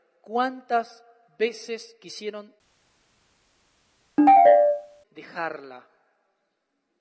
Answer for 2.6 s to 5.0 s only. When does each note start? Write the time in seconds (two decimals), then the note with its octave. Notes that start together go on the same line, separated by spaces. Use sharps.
4.18 D4
4.27 G5
4.36 F5
4.45 D5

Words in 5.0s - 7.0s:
dejarla?